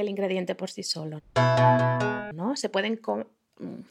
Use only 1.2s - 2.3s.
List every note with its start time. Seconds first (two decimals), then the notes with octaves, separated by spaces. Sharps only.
1.36 B2 E4
1.57 B2
1.79 B2
2.00 G#3